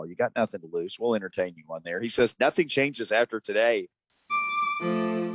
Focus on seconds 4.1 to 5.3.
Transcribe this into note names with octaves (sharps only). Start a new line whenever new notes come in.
D6
F3 A3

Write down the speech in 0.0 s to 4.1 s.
You got nothing to lose. We'll entertain you on there. He says, nothing changes after today.